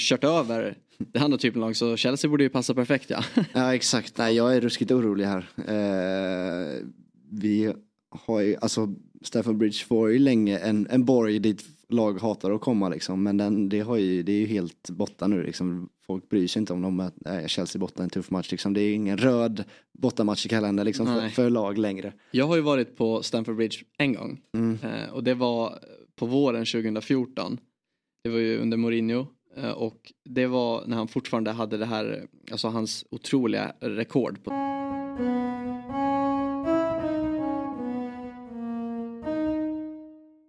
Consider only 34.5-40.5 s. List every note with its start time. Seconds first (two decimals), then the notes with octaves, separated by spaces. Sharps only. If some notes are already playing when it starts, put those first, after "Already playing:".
Already playing: C#4
35.17 B3
35.91 C#4
36.65 E4
37.01 D#4
37.39 C#4
37.76 B3
38.49 A#3
39.24 D#4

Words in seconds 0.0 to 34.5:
kört över det andra typen av lag så Chelsea borde ju passa perfekt ja. ja exakt, nej jag är ruskigt orolig här. Eh, vi har ju, alltså Stafford Bridge var ju länge en, en borg dit lag hatar att komma liksom. Men den, det, har ju, det är ju helt borta nu liksom. Folk bryr sig inte om de är Chelsea borta en tuff match liksom. Det är ingen röd bortamatch i kalendern liksom för, för, lag längre. Jag har ju varit på Stamford Bridge en gång. Mm. Eh, och det var på våren 2014. Det var ju under Mourinho. Eh, och det var när han fortfarande hade det här, alltså hans otroliga rekord på